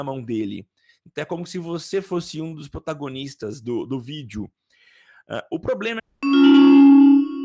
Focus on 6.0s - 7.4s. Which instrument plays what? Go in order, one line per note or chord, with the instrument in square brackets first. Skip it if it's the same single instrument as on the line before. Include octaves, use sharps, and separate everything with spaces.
[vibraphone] C#4
F4
D#4
C#4